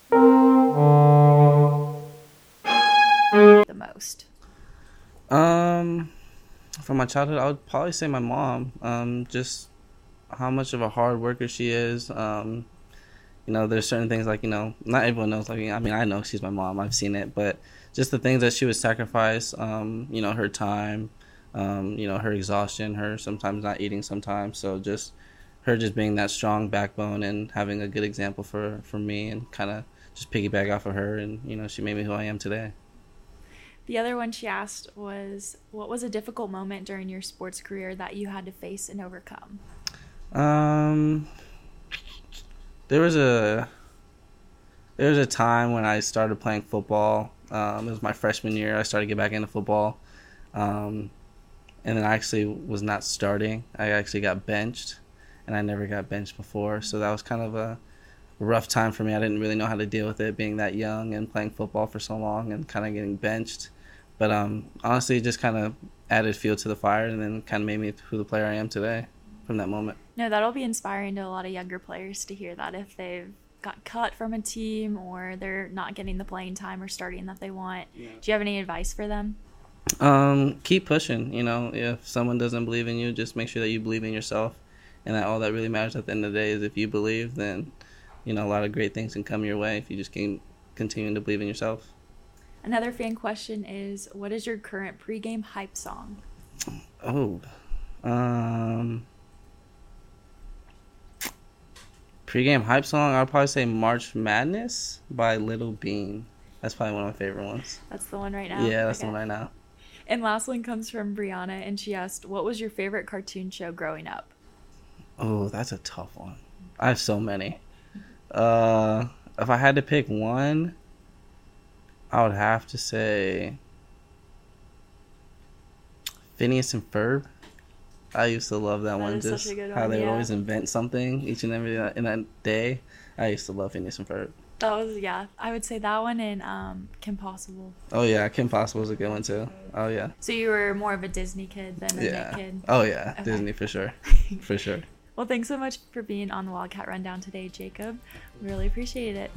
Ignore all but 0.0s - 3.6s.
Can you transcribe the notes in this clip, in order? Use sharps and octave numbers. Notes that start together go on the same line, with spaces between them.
C4 A#4
D3
G#5
G#3